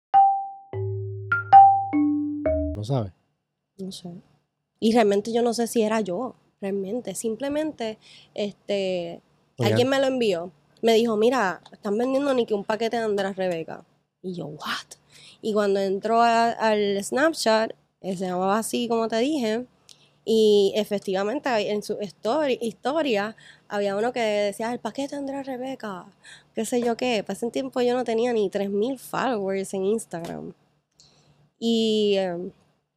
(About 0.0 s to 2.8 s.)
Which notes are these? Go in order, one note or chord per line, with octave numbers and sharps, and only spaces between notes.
G5
G#2
F6
G5
D4
D#2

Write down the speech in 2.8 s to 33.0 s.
¿No sabes? no sé. Y realmente yo no sé si era yo, realmente. Simplemente, este, Oigan, Alguien me lo envió. Me dijo, mira, están vendiendo ni que un paquete de Andrés Rebeca. Y yo, what? Y cuando entró al Snapchat, eh, se llamaba así como te dije, y efectivamente en su story, historia había uno que decía, el paquete de Andrés Rebeca, qué sé yo qué. Para ese tiempo yo no tenía ni 3.000 followers en Instagram. Y, eh,